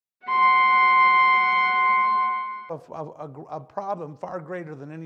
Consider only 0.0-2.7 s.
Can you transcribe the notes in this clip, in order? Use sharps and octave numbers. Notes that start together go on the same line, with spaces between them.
F#5 C6